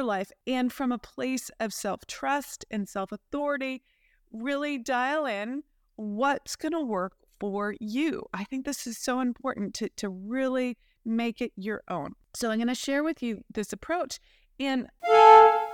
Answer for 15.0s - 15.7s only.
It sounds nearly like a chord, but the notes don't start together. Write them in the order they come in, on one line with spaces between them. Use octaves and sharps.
F5 A4 G#5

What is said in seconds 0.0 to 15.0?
life. And from a place of self trust and self authority, really dial in what's going to work for you. I think this is so important to, to really make it your own. So I'm going to share with you this approach. And